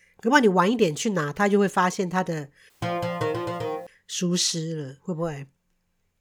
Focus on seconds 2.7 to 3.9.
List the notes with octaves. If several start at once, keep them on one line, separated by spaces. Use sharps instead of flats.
F3
F3
D#3
F3
F3
D#3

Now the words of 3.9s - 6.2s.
疏失了，会不会？